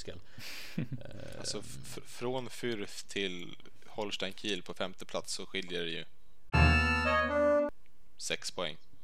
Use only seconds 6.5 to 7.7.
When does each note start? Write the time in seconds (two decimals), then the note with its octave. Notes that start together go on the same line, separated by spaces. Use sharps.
6.54 D#2 B2 D3 E3 A5 E6 F6
6.66 B3
7.06 C#5 D#5
7.29 D4